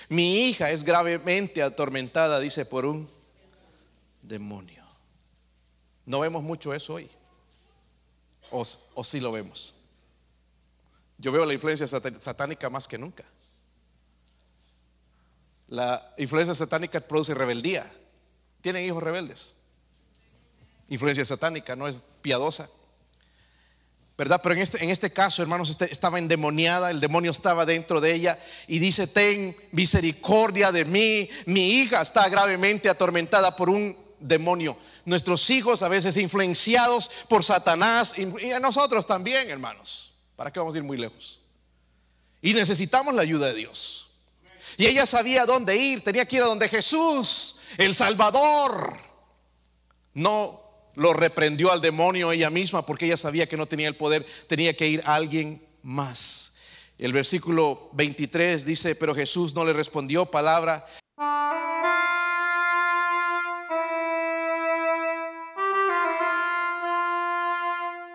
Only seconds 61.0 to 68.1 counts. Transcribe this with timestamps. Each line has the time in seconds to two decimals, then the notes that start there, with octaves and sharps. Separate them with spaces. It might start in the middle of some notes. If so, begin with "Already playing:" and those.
61.20 D4
61.51 E4
61.83 F4
63.71 E4
65.57 G4
65.73 G4
65.89 F4
66.04 E4
66.19 F4
66.82 F4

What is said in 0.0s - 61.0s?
Mi hija es gravemente atormentada, dice, por un demonio. No vemos mucho eso hoy. O, o sí lo vemos. Yo veo la influencia satánica más que nunca. La influencia satánica produce rebeldía. ¿Tienen hijos rebeldes? Influencia satánica no es piadosa. ¿verdad? Pero en este, en este caso, hermanos, este, estaba endemoniada, el demonio estaba dentro de ella y dice, ten misericordia de mí, mi hija está gravemente atormentada por un demonio. Nuestros hijos a veces influenciados por Satanás y a nosotros también, hermanos. ¿Para qué vamos a ir muy lejos? Y necesitamos la ayuda de Dios. Y ella sabía dónde ir, tenía que ir a donde Jesús, el Salvador. No lo reprendió al demonio ella misma porque ella sabía que no tenía el poder, tenía que ir a alguien más. El versículo 23 dice, pero Jesús no le respondió palabra.